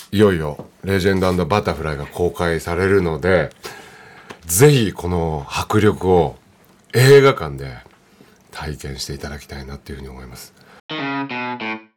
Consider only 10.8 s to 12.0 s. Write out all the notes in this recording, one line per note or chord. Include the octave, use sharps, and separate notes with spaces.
D#3
C#3
B2
A2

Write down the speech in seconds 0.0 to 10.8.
いよいよ「レジェンドバタフライ」が公開されるのでぜひこの迫力を映画館で体験していただきたいなっていうふうに思います